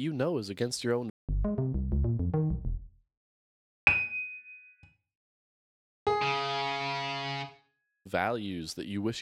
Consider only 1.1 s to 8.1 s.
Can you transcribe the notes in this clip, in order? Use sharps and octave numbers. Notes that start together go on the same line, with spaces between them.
G1
G#3
C3
C2
C#2
A#2
F2
D#3
B1
E1
D#7
G#4
C#3